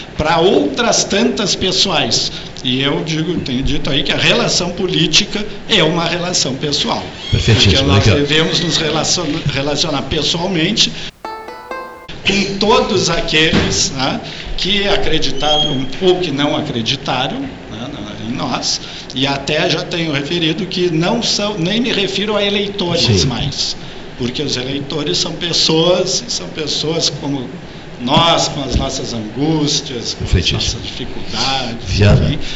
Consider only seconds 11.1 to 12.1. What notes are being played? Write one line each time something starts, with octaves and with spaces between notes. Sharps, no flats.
A4
B4
C5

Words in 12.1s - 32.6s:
com todos aqueles né, que acreditaram ou que não acreditaram né, em nós. E até já tenho referido que não são, nem me refiro a eleitores Sim. mais. Porque os eleitores são pessoas, são pessoas como nós com as nossas angústias, com as nossas dificuldades. Enfim,